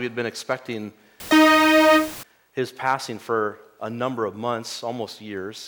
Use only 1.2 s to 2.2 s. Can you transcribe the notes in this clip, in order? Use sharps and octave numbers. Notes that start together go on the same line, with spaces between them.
D#4 D#5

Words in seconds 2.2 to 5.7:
his passing for a number of months, almost years.